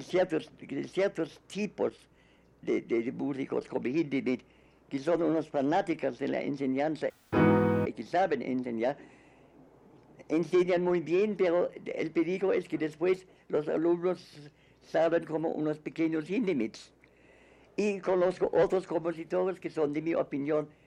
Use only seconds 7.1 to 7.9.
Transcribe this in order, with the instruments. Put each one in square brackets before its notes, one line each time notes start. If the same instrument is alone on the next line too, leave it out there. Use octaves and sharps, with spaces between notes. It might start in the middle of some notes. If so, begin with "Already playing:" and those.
[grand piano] G#2 E3 B3 D#4 F#4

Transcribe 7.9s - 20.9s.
y que saben enseñar, enseñan muy bien, pero el peligro es que después los alumnos salen como unos pequeños Hindemiths. Y conozco otros compositores que son, de mi opinión,